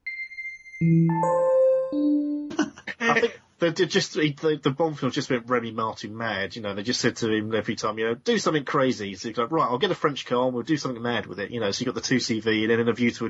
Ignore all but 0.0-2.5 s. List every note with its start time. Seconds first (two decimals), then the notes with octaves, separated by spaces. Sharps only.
0.06 C7
0.81 E3
1.09 A5
1.23 C5
1.92 D4